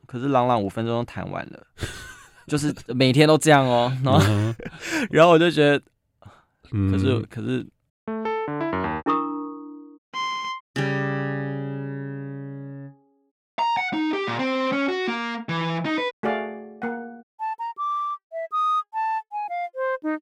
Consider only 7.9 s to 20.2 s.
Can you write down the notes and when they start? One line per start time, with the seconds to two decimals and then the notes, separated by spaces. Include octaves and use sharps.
8.07 A3
8.25 A4
8.48 D3
8.61 E4
8.73 F#2
8.84 D#2
9.06 D4 E4 A#4 A#5 C#6 D#6
10.14 C6
10.76 C#3 G3
13.59 A#5
13.77 F#5
13.93 D#4
14.13 G4
14.27 A#2
14.39 C4
14.72 C#4
14.88 F#4
15.08 A#3
15.49 E3
15.85 D#4
15.98 B4
16.23 A3 F#4 G#4 D5 F5
16.82 A#3 F#5
17.40 A5
17.59 A#5
17.78 D6
18.33 E5
18.52 D#6
18.94 A5
19.32 G#5
19.49 F5
19.75 C5
20.03 D#4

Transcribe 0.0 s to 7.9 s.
可是朗朗五分钟都弹完了，就是每天都这样哦。”然后，嗯、然后我就觉得，可是可是，